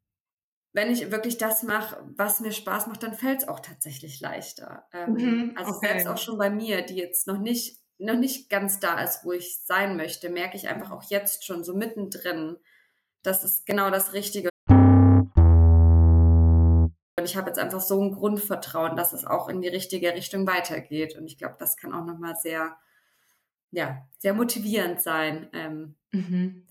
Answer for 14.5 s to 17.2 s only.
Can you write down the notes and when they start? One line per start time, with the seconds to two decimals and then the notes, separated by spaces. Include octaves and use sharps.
14.69 G2 C4
15.37 E2